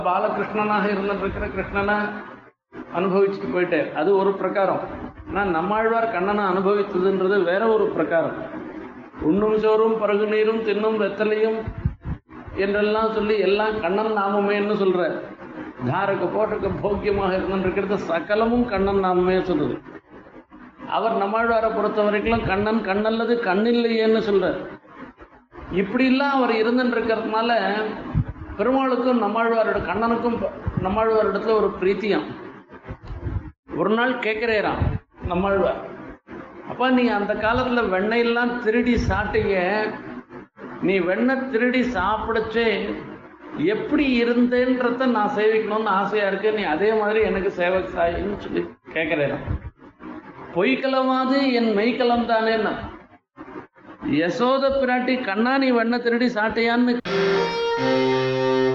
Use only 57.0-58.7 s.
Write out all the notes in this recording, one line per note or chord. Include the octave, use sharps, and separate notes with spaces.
F3 G3
A#4
C3 C4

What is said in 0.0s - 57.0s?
பாலகிருஷ்ணனாக இருந்துருக்கிற கிருஷ்ணனை அனுபவிச்சுட்டு போயிட்டார். அது ஒரு பிரகாரம். ஆனால் நம்மாழ்வார் கண்ணனை அனுபவித்ததுன்றது வேற ஒரு பிரகாரம். உண்ணும் சோறும் பருகு நீரும் தின்னும் வெத்தலையும் என்றெல்லாம் சொல்லி எல்லாம் கண்ணன் நாமமேன்னு சொல்ற தாரக போட்டுக்கு போக்கியமாக இருந்துருக்கிறது சகலமும் கண்ணன் நாமமே சொல்லுது அவர் நம்மாழ்வாரை பொறுத்த வரைக்கும் கண்ணன் கண்ணல்லது கண்ணில்லையேன்னு சொல்றார். இப்படிலாம் அவர் இருந்துட்டு இருக்கிறதுனால பெருமாளுக்கும் நம்மாழ்வாரோட கண்ணனுக்கும் நம்மாழ்வாரிடத்துல ஒரு பிரீத்தியம். ஒரு நாள் கேட்கிறேராம் நம்மாழ்வார். அப்ப நீ அந்த காலத்துல வெண்ணெயெல்லாம் திருடி சாப்பிட்டீங்க. நீ வெண்ணெய் திருடி சாப்பிடச்சே. எப்படி இருந்தேன்றத நான் சேவிக்கணும்னு ஆசையா இருக்கு. நீ அதே மாதிரி எனக்கு சேவை சாயின்னு சொல்லி கேட்கிறேன் பொய்க்கலமாது என் மெய்க்கலம் தானேன்னா யசோத பிராட்டி கண்ணா நீ வெண்ணெய் திருடி சாட்டையான்னு